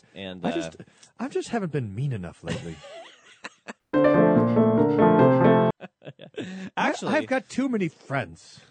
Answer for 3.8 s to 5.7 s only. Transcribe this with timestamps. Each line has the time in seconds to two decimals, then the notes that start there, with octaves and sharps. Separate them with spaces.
3.93 D3 C5
4.04 D5
4.14 F3 A3 C5
4.36 A#2
4.56 A3
4.78 D3 A#4
4.99 F3 A3
5.19 C3 C5
5.40 F3 A3